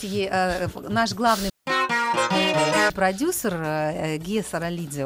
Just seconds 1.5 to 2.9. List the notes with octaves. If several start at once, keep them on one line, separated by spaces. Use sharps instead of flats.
C4 F#4
A#3
A#2 C5
F#3 D#4
D3 A#4
G#3 D#4 B4